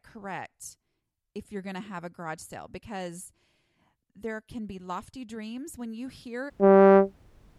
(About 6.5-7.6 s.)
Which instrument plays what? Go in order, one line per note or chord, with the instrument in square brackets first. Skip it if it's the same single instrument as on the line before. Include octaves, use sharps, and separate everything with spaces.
[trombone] G3